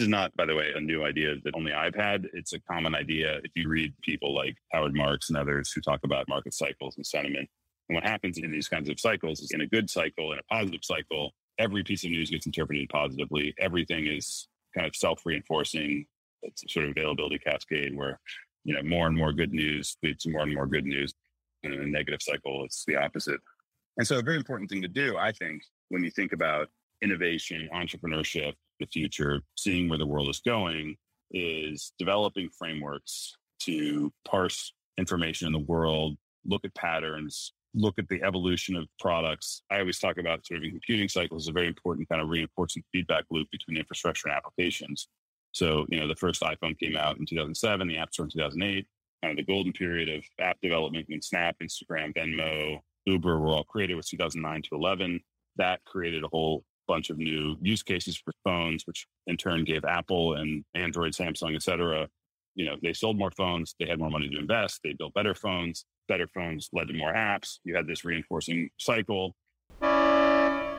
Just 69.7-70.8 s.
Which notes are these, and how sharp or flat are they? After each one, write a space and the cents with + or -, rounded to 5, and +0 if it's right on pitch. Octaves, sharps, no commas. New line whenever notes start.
C#4 +15 E4 +0 D5 +25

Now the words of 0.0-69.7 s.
is not, by the way, a new idea that only I've had. It's a common idea if you read people like Howard Marks and others who talk about market cycles and sentiment. And what happens in these kinds of cycles is in a good cycle, in a positive cycle, every piece of news gets interpreted positively. Everything is kind of self reinforcing. It's a sort of availability cascade where, you know, more and more good news leads to more and more good news. And in a negative cycle, it's the opposite. And so a very important thing to do, I think, when you think about innovation, entrepreneurship, the future, seeing where the world is going, is developing frameworks to parse information in the world, look at patterns, look at the evolution of products. I always talk about sort of in computing cycles, a very important kind of reinforcing feedback loop between infrastructure and applications. So, you know, the first iPhone came out in 2007, the App Store in 2008, kind of the golden period of app development when Snap, Instagram, Venmo, Uber were all created was 2009 to 11. That created a whole bunch of new use cases for phones, which in turn gave Apple and Android, Samsung, et cetera, you know, they sold more phones, they had more money to invest, they built better phones, better phones led to more apps. You had this reinforcing cycle.